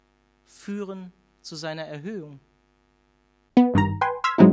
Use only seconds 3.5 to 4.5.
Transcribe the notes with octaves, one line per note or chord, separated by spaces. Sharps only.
B3
G#1 G2 D#3 A#5
B4 G5 G#5 C6
C6 E6 F6 G#6 B6
G#2 F#3 G#3 C4 D#4 E4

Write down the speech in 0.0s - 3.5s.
führen zu seiner Erhöhung.